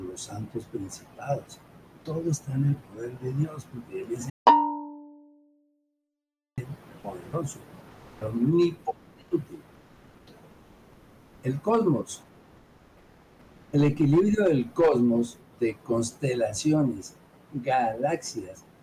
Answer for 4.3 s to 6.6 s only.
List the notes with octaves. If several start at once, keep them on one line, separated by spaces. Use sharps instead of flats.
D4 A#5 B5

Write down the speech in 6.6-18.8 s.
el poderoso, omnipotente. El cosmos. El equilibrio del cosmos de constelaciones, galaxias